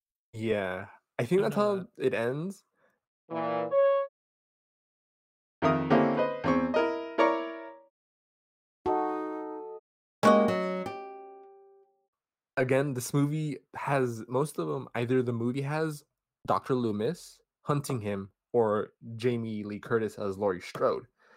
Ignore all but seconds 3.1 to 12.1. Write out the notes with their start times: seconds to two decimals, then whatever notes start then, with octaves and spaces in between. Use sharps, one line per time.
3.31 A#2 E3
3.71 C#5
5.62 F2 D#3 A#4 E5 D#6
5.90 D3 A#3 C4 C#4 E4 G4
6.17 B4 C5 D#5
6.44 E2 C4 C#6
6.74 E4 A#4 D#5
7.18 E4 A#4 C#5 D5 A#5 C#6
8.86 D#4 F#4 A4 D#5
10.23 G#3 A#3 C#4 F#4 G4 D#5
10.48 F#3
10.86 G4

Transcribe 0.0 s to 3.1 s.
yeah i think I that's how it ends